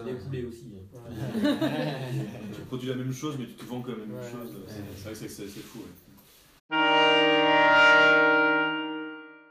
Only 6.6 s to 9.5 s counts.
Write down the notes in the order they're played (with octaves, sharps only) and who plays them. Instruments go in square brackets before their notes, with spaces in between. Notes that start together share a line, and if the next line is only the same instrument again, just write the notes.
[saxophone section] D#3 D4 D#4 A#4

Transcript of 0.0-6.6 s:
Les poulets aussi. tu produis la même chose mais tu te vends comme la même chose. C'est vrai que c'est fou.